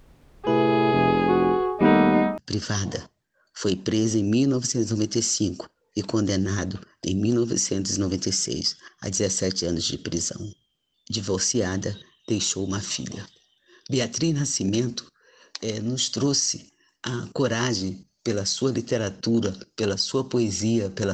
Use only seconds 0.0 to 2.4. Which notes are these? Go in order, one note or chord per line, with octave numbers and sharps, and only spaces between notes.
A2 C3 G#4 B4
F1
F#4
D#2 G3 A3 B3 D#4